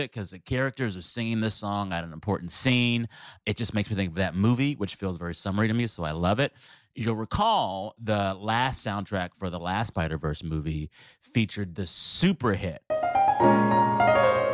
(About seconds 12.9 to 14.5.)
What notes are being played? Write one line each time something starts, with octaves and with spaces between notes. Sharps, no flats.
D#5
F5
G5
G#5
A#2 G#3 C#4 A#5
A#5
F5
D#5
C#5
C5